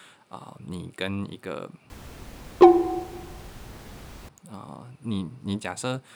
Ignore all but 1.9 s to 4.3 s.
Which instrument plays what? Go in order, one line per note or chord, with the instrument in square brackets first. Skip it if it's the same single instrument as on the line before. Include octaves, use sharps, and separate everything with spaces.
[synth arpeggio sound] E4 F4 F#5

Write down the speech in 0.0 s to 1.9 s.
啊、你跟一个